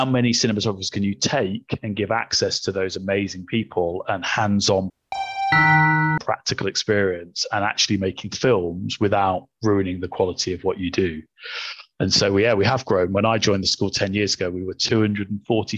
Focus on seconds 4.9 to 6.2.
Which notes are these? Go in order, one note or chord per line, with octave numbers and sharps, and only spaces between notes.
G5
D#3 A#5 E6 F#6 B6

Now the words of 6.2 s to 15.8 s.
practical experience and actually making films without ruining the quality of what you do and so yeah we have grown. When i joined the school 10 years ago we were 240